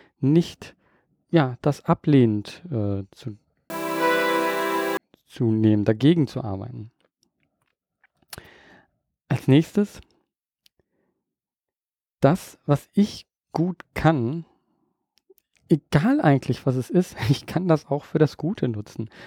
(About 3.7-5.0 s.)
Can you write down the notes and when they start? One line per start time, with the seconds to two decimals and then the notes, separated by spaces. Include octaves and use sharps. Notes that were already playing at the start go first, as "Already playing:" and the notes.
Already playing: E3 G3 C4 E4
3.99 B4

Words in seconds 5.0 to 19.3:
zu nehmen, dagegen zu arbeiten. Als nächstes, das, was ich gut kann, egal eigentlich, was es ist, ich kann das auch für das Gute nutzen.